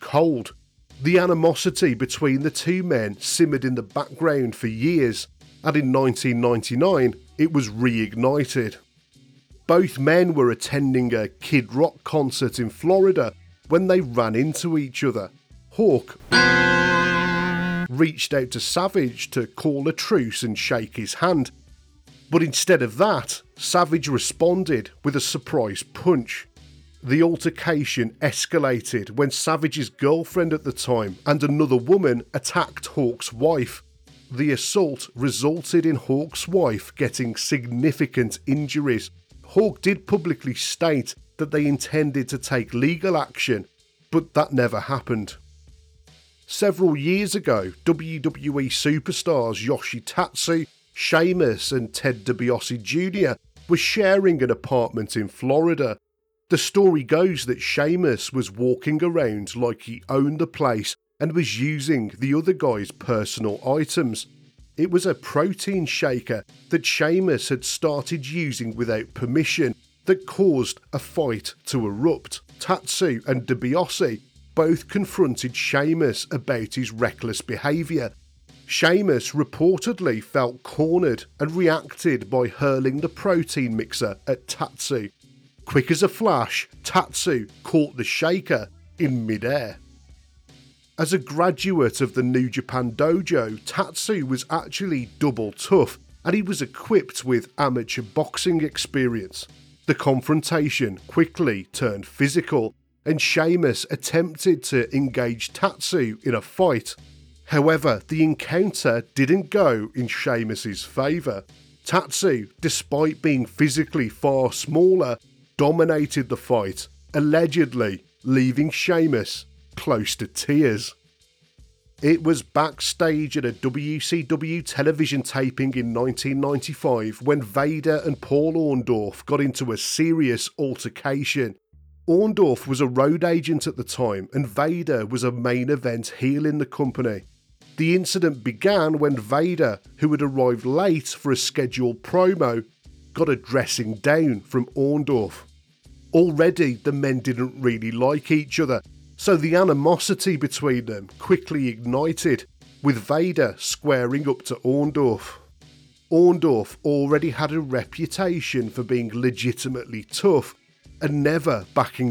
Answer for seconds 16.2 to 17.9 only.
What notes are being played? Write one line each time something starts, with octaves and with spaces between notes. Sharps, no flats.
F1 F3 B3 C5 F#6 G#6 B6